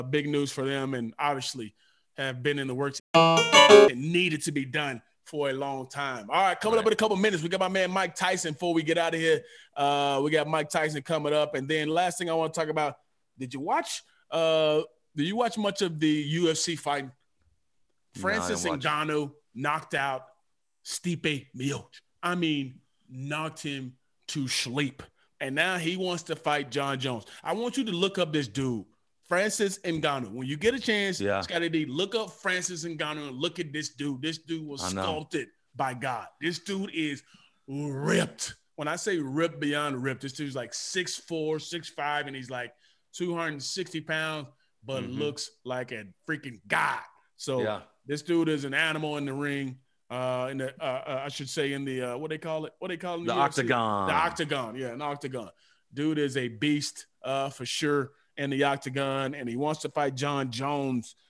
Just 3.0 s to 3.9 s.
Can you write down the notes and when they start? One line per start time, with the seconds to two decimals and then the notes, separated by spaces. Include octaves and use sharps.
3.15 E3
3.37 A#4
3.53 D4 C#5 D5 B5
3.69 G#3 C#4 G4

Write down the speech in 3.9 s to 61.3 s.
and needed to be done for a long time. All right, coming right. up in a couple minutes, we got my man Mike Tyson. Before we get out of here, uh, we got Mike Tyson coming up, and then last thing I want to talk about: Did you watch? Uh, did you watch much of the UFC fight? Francis no, Ngannou knocked out Stipe Miocic. I mean, knocked him to sleep and now he wants to fight Jon Jones. I want you to look up this dude, Francis Ngannou. When you get a chance, yeah. Scotty D, look up Francis Ngannou and look at this dude. This dude was sculpted by God. This dude is ripped. When I say ripped beyond ripped, this dude's like 6'4, 6'5, and he's like 260 pounds, but mm-hmm. looks like a freaking God. So yeah. this dude is an animal in the ring uh, in the uh, uh, I should say in the uh, what they call it, what they call it, the, the octagon, the octagon, yeah, an octagon. Dude is a beast uh, for sure in the octagon, and he wants to fight Jon Jones